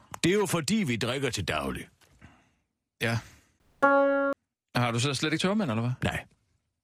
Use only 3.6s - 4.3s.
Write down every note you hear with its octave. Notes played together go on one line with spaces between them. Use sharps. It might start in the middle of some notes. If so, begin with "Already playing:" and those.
C#4